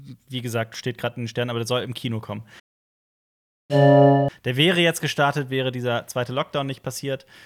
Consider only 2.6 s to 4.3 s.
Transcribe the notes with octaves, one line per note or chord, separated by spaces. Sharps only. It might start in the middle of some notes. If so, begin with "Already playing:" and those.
C#3 D5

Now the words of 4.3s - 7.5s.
Der wäre jetzt gestartet, wäre dieser zweite Lockdown nicht passiert.